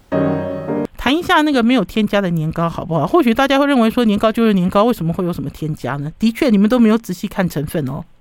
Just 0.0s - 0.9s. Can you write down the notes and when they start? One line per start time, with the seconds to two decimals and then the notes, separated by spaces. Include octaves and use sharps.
0.12 F#2 D#3 G3 C#5 D#5
0.68 D3 G3 A#3